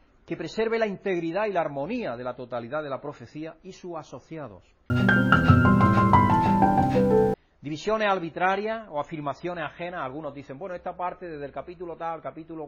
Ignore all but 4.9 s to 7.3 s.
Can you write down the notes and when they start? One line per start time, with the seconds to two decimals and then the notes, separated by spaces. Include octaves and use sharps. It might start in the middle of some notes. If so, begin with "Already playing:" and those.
Already playing: B2 F6
5.00 G3
5.09 G6
5.16 C4
5.32 E2 F6
5.48 B2 E6
5.65 G3 C6
5.81 A2 C6
5.97 G3 C6
6.13 B1 B5
6.29 E3 A5
6.46 G3 A5
6.62 D4 G5
6.78 C3 G5
6.94 G3 B4
7.10 A4